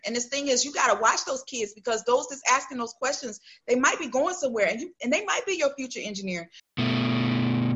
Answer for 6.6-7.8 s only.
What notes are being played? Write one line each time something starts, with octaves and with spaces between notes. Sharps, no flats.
B2 A3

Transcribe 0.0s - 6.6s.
And this thing is, you got to watch those kids because those that's asking those questions, they might be going somewhere and you and they might be your future engineer.